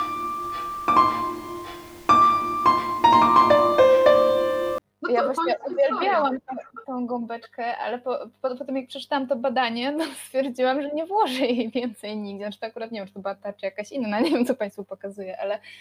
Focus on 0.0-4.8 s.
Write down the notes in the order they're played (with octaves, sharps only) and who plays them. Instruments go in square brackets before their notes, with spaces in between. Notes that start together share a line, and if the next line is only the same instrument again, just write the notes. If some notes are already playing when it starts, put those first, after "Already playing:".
Already playing: [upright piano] D6
D6
C6
D6
C6
A#5
C6
D6
C6
D5
C5
D5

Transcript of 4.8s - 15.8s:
No ja właśnie uwielbiałam tą, tą gąbeczkę, ale po, po, po, tym jak przeczytałam to badanie, no stwierdziłam, że nie włożę jej więcej nigdzie. Znaczy to akurat nie wiem, czy to była ta, czy jakaś inna, nie wiem, co Państwu pokazuje, ale,